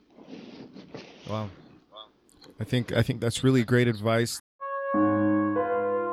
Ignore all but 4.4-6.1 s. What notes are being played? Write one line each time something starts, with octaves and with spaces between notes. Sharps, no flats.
C#5
G#2
F4 B4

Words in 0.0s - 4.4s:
Wow. I think I think that's really great advice